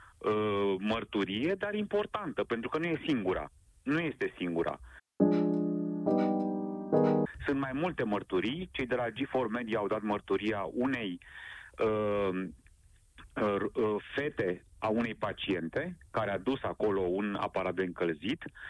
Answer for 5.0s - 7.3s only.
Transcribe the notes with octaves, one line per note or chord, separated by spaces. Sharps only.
F3 G#3 D4 G#4
G3 B3 D#4 G4
D#3 G3 B3 D#4 G#4